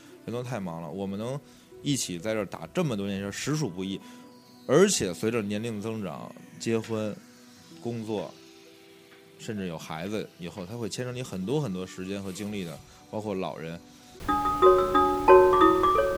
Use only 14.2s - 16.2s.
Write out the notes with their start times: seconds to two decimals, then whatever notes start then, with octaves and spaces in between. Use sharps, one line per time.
14.28 D4 D#6
14.45 D#6
14.62 F#4 A#4 C#5 D#6
14.78 E6
14.94 D4 D#6
15.28 F#4 A#4 C#5 A5
15.53 D6
15.61 E4 D#6
15.83 D6
15.95 A4 C#5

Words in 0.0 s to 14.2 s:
人都太忙了。我们能一起在这儿打这么多年球，实属不易。而且随着年龄的增长，结婚、工作，甚至有孩子以后，他会牵扯你很多很多时间和精力的，包括老人。